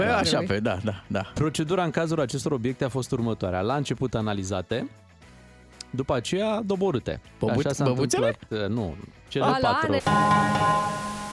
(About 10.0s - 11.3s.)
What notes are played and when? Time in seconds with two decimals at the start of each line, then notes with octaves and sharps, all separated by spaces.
10.07 G#3
10.31 G#3
10.55 G#3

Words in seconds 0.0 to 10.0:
Pe așa, Trebuie. pe da, da, da. Procedura în cazul acestor obiecte a fost următoarea. La început analizate, după aceea doborâte. Băbuț- Așa s-a băbuțele? întâmplat, uh, nu, cele Baloanele!